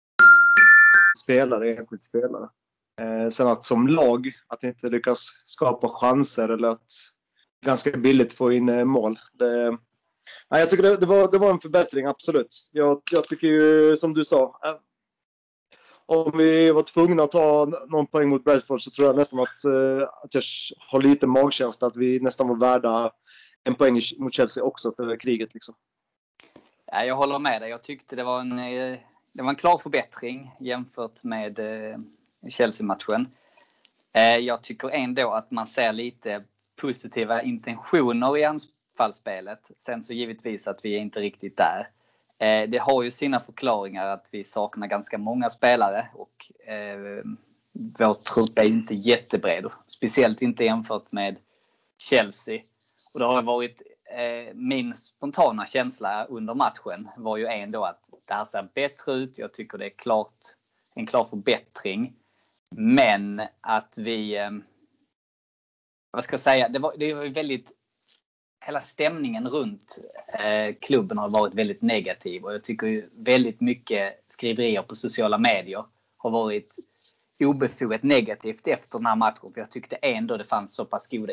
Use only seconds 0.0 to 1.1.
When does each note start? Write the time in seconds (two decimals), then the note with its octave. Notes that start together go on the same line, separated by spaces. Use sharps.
0.19 F6
0.57 A6 D7
0.94 G6